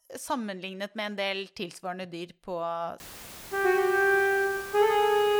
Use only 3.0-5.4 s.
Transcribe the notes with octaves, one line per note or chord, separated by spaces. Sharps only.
G4
F#4
G4
G#4
A4
G#4